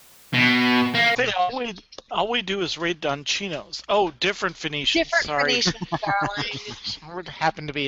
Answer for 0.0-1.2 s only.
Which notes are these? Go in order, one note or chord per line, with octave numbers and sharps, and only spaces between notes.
B2
A#3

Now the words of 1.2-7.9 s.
trying say all we all we do is raid Donchinos. Oh, different Phoenicians. Different Sorry, Phoenicians, darling. we happen to be